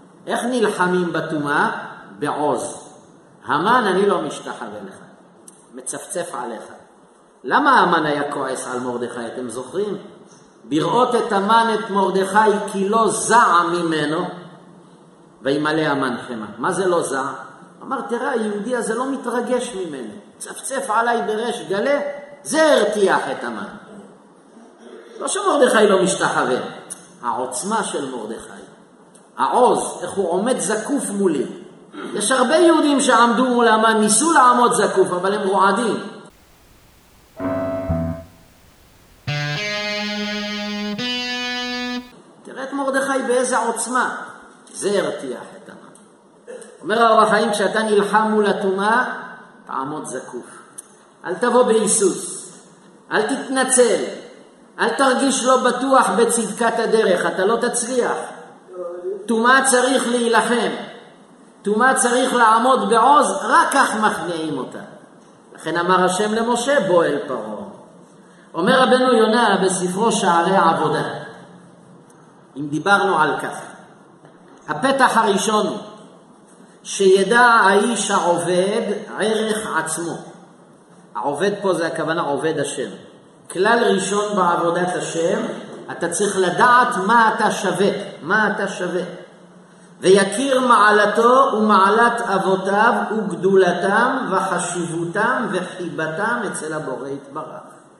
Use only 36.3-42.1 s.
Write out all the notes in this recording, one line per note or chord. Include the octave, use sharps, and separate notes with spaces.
G#1 F#2 E5
F2 E3 B3
D3
G#3
B3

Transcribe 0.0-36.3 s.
איך נלחמים בטומאה? בעוז. המן, אני לא משתחווה לך, מצפצף עליך. למה המן היה כועס על מרדכי, אתם זוכרים? בראות את המן את מרדכי כי לא זע ממנו, וימלא המן חמא. מה זה לא זע? אמר, תראה, היהודי הזה לא מתרגש ממנו. צפצף עליי בריש גלה, זה הרתיח את המן. לא שמרדכי לא משתחווה, העוצמה של מרדכי, העוז, איך הוא עומד זקוף מולי. יש הרבה יהודים שעמדו מול המן, ניסו לעמוד זקוף, אבל הם רועדים.